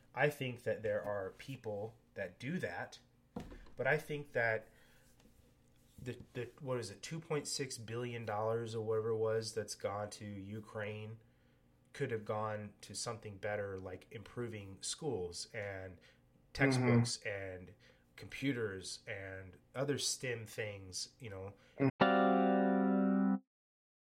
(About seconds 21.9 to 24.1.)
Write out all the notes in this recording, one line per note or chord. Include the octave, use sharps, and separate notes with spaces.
G3 C4 F#4 D5 F5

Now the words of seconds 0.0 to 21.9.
I think that there are people that do that, but I think that the, the what is it 2.6 billion dollars or whatever it was that's gone to Ukraine could have gone to something better like improving schools and textbooks mm-hmm. and computers and other STEM things, you know, mm-hmm.